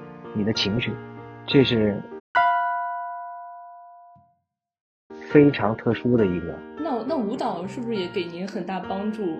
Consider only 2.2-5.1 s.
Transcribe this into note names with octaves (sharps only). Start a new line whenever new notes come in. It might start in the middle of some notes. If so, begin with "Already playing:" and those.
F5 B5 F#6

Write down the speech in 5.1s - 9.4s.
非常特殊的一个。那那舞蹈是不是也给您很大帮助？